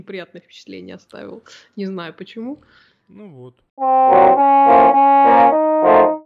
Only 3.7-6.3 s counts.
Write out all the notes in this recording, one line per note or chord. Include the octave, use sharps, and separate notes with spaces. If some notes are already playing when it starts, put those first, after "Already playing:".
C4
C2 A#2 F#3
C#4
A2 F3 A#3
C#4
A#2 F3 A#3
D#4
F#2 F3 A3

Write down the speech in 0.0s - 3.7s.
приятное впечатление оставил. Не знаю почему. Ну вот.